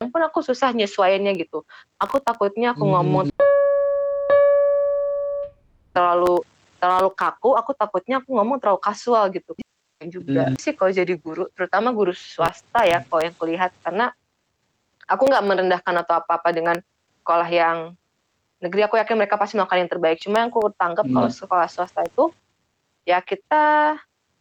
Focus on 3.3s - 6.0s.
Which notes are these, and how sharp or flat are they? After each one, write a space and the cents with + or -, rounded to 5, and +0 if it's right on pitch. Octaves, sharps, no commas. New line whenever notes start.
C#5 +30
C#5 +45